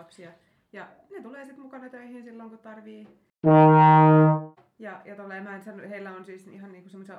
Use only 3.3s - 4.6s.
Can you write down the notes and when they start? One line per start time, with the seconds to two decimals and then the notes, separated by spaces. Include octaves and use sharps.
3.45 D#3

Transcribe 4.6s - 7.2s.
Ja, ja tolleen, mä en sano, heillä on siis ihan niinku semmoisia